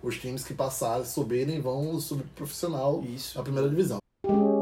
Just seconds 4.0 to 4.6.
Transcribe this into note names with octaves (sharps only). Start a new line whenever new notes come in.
G#3 C#4 G4